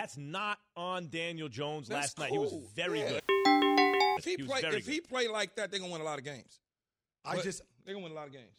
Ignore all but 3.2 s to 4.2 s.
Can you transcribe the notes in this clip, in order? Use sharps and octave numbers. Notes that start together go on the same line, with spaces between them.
G4
D4 G5
G4
G4 F#5
G4
G#5